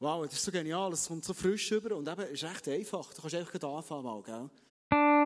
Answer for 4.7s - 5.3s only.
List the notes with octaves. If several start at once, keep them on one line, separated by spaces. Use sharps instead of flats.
D4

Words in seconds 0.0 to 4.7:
Wow, das ist so genial, es kommt so frisch rüber und eben, es ist echt einfach. Du kannst einfach anfangen mal, gell?